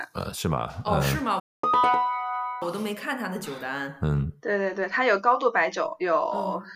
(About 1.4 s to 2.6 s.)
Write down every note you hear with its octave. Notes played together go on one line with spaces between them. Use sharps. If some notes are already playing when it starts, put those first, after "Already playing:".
D#6
B5
F#5
B5